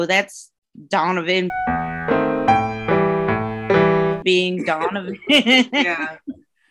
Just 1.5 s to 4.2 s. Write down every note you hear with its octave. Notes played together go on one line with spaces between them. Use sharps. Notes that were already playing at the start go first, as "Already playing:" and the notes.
Already playing: F#5
E2
D#3 A3 C4
A2 G5
E3 G3
A2
E3 G3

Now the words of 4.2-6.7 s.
being Donovan. Yeah.